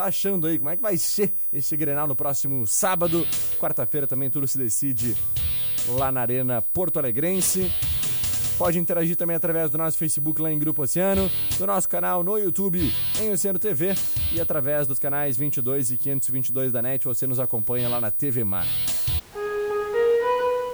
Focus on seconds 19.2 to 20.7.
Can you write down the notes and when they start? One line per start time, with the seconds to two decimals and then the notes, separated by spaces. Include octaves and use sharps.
19.35 G#4
19.94 A#4
20.23 B4